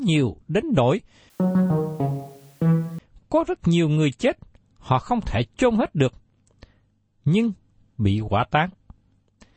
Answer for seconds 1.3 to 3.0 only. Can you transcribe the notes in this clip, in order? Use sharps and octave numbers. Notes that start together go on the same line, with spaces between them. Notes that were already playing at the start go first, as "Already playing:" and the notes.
F#3
F#3
D#3
C#3
E3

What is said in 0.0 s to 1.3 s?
nhiều đến nỗi